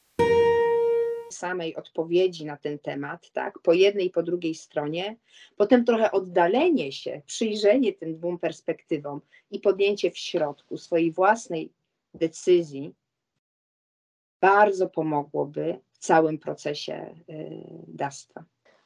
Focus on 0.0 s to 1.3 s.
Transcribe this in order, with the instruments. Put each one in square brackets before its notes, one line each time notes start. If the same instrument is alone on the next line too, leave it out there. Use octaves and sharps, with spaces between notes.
[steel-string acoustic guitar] A#4